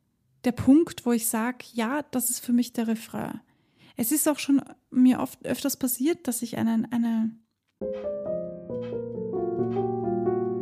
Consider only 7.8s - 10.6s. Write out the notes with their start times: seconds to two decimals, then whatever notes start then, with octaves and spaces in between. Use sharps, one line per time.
7.81 G#3 C5
8.04 D5
8.26 F3 D#5
8.69 A#2 B4
8.92 A#4
9.15 F#3 A4
9.33 F#4
9.36 F4
9.58 A#2 F#4
9.76 G4
9.81 F#4
10.03 G3 F4
10.26 F#4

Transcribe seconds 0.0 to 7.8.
der Punkt, wo ich sage, ja, das ist für mich der Refrain. Es ist auch schon mir oft öfters passiert, dass ich einen, eine